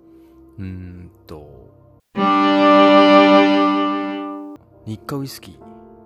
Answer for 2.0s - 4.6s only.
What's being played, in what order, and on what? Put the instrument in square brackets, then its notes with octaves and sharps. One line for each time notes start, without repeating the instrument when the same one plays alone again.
[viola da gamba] G3 D4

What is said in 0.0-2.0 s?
うーんと、